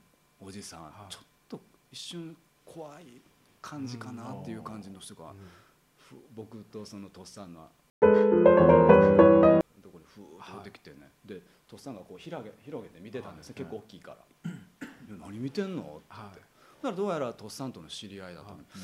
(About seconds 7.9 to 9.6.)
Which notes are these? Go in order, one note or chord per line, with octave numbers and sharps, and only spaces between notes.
G#3 A4 B4
F3
C5
E2 C#5
A#4 C5
G2 B4 C#5
E3 B4 C#5
D#5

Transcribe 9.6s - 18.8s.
ところにふーっと出てきてね、でとっさんがこう広げ広げて見てたんですね、はい。結構大きいから「いや何見てんの?」って言って、はいだからどうやらとっさんとの知り合いだと思う、はい